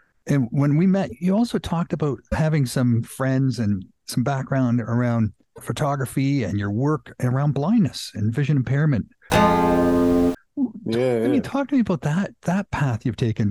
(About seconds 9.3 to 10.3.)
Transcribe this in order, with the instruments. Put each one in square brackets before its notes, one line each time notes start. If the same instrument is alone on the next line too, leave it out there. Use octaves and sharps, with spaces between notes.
[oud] F2 F3 G#3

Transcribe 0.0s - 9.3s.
And when we met, you also talked about having some friends and some background around photography and your work around blindness and vision impairment.